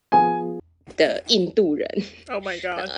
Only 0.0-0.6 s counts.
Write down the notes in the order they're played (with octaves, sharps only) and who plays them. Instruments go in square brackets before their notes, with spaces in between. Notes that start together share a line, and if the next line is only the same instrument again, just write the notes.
[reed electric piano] F3 B3 F4 G#4 [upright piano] G#5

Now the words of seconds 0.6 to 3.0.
的印度人。Oh my god！